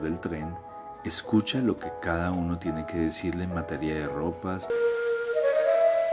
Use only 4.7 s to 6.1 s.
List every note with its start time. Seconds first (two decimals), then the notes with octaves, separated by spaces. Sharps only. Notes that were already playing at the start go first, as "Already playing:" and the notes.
Already playing: A#4
5.35 D#5
5.42 C#5
5.54 D#5
5.65 E5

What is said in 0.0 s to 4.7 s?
del tren, escucha lo que cada uno tiene que decirle en materia de ropas,